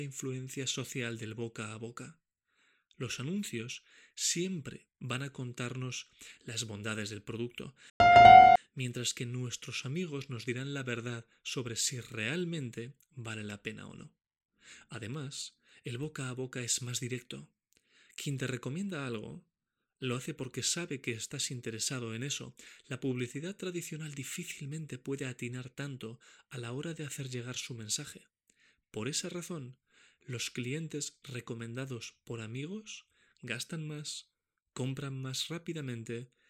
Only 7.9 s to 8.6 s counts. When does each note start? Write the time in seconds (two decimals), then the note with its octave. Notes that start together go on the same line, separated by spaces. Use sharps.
8.00 F5
8.16 F5
8.25 F#5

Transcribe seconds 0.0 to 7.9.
influencia social del boca a boca. Los anuncios siempre van a contarnos las bondades del producto,